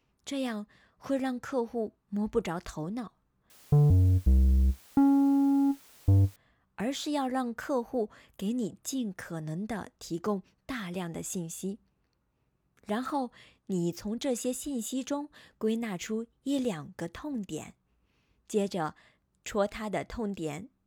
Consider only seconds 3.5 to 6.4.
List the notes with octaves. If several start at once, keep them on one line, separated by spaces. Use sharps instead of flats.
D3
F#2
C2
C#4
G2